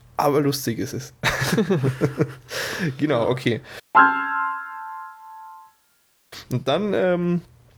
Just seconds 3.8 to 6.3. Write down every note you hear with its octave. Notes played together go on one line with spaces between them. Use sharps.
A5 C6 E6 F6 G6 G#6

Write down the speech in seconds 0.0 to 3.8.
Aber lustig ist es. genau, okay.